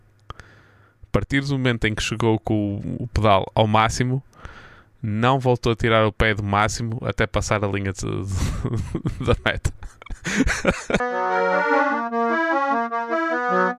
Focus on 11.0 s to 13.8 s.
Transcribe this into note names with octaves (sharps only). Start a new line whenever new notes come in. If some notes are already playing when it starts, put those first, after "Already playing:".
Already playing: B3
F#3
A#4
D4
C#4
A#3
A#3
E4
C#4
A#3
A#3
E4
B3
F#3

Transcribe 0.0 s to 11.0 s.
a partir do momento em que chegou com o, o pedal ao máximo, não voltou a tirar o pé do máximo até passar a linha de, de, da meta.